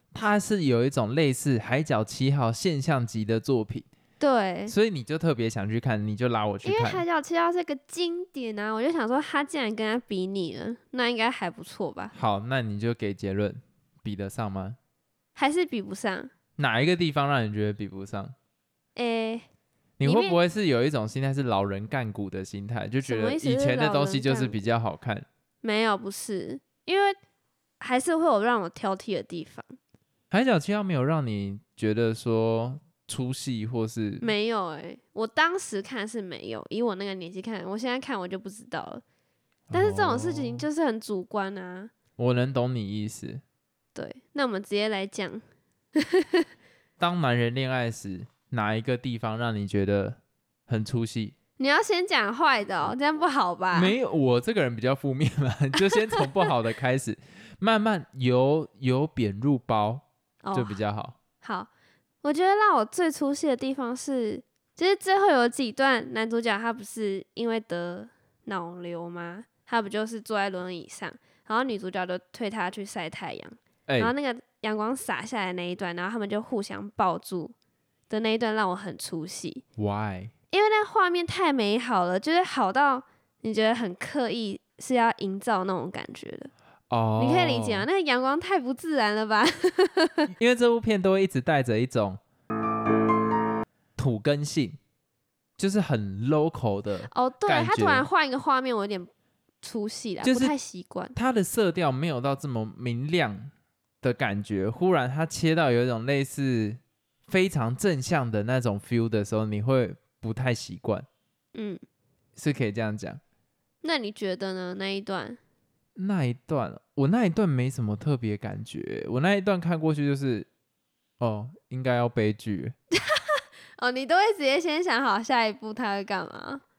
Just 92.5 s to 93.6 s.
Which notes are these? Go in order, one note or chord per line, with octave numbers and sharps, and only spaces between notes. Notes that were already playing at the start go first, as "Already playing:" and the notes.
Already playing: A1 A2 A3 D#6
D6
A1 A2 A3 D6
C6
A#5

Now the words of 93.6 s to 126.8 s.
土根性，就是很 local 的，哦，对他突然换一个画面，我有点 出戏了，就是不太习惯。它的色调没有到这么明亮的感觉，忽然它切到有一种类似 非常正向的那种 feel 的时候，你会不太习惯，嗯，是可以这样讲。那你觉得呢？那一段？那一段，我那一段没什么特别感觉，我那一段看过去就是，哦，应该要悲剧，哦，你都会直接先想好下一步他会干嘛？